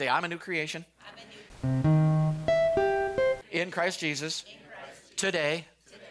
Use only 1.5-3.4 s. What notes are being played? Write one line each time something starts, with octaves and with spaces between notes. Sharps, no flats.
C3
D#3
E5
G4
C5